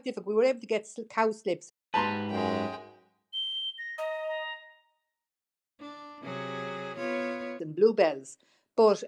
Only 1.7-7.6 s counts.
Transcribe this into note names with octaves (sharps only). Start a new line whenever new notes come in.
G#2 G4 B4 A5 A#5 C6
F#2 G#3 G5
G7
A#6
D#5 A#5
A#5
D4
C3 F#3 G#4
B3 F4 C#5